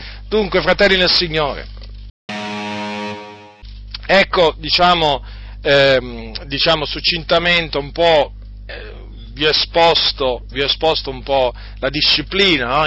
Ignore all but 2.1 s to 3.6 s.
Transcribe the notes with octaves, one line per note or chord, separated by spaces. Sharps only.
G#2